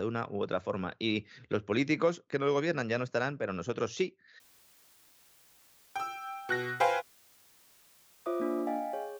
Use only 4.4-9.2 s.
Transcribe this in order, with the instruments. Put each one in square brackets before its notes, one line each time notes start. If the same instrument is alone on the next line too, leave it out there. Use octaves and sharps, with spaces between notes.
[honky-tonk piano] G5 E6
B2 F#6 A#6
B4 C5 F5 G5 G#5
[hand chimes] F4 C5 C#5 E5 D6 D#6
A#3 D4
D#5 F5 G5 G#5
G#4 C#5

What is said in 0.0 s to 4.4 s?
de una u otra forma. Y los políticos que nos gobiernan ya no estarán, pero nosotros sí.